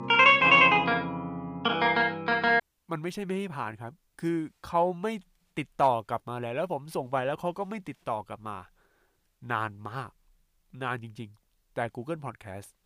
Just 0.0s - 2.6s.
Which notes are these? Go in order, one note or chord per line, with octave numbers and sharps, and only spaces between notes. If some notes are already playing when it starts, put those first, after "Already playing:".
Already playing: C2 A#2
A#4
C5
C#5
F2 C#3 E3 C5
C#5
C5
G#4
A#3
G2 E3 A#3
A#3
A#3
A#3
A#3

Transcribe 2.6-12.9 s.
มันไม่ใช่ไม่ให้ผ่านครับ คือเขาไม่ติดต่อกลับมาแล้ว แล้วผมส่งไปแล้วเขาก็ไม่ติดต่อกลับมานานมาก นานจริง ๆ แต่ Google Podcast